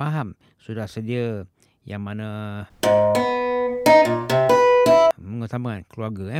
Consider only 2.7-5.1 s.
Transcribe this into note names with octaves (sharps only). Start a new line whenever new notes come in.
G#2
B3
D#4
A#2
C3
B4
E4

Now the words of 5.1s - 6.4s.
mengutamakan keluarga